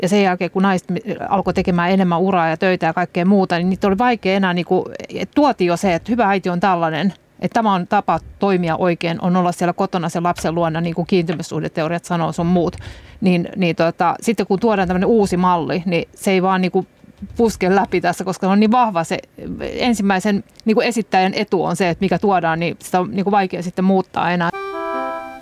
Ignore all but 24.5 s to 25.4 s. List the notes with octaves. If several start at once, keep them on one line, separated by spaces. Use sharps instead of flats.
G4 G5
E4
C4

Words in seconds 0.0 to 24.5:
Ja sen jälkeen, kun naiset alkoi tekemään enemmän uraa ja töitä ja kaikkea muuta, niin niitä oli vaikea enää, niin kuin, tuotiin jo se, että hyvä äiti on tällainen, että tämä on tapa toimia oikein, on olla siellä kotona sen lapsen luona, niin kuin kiintymyssuhdeteoriat sanoo sun muut. Niin, niin tota, sitten kun tuodaan tämmöinen uusi malli, niin se ei vaan niin kuin puske läpi tässä, koska on niin vahva se ensimmäisen niin kuin esittäjän etu on se, että mikä tuodaan, niin sitä on niin kuin vaikea sitten muuttaa enää.